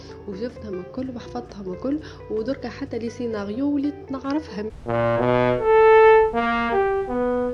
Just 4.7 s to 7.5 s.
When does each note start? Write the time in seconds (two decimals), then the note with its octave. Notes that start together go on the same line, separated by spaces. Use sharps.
4.86 A#2
5.18 B2
5.60 A4
6.34 A#3
6.72 G4
7.09 B3